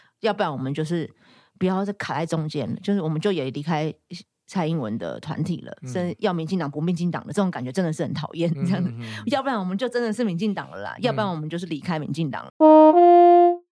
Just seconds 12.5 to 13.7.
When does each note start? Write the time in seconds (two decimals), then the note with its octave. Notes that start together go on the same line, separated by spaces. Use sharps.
12.61 D#4
12.94 F4